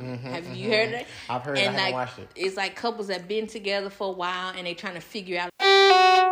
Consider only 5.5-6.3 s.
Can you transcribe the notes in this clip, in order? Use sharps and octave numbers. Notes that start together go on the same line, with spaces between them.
G4
F#4